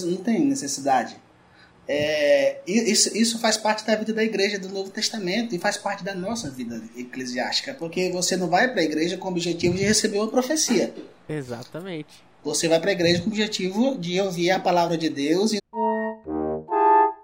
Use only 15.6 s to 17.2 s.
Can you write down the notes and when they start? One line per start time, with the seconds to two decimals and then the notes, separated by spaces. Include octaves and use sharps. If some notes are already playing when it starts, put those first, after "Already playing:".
15.75 A3 A#5
16.26 D#2
16.70 E4 F4 G4 G#4 G5 A5